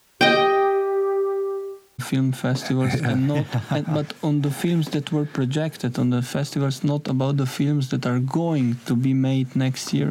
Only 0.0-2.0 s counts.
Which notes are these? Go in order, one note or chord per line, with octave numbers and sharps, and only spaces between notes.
G4 D#5 G5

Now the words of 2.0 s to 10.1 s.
film festivals and not, and, but on the films that were projected on the festivals, not about the films that are going to be made next year.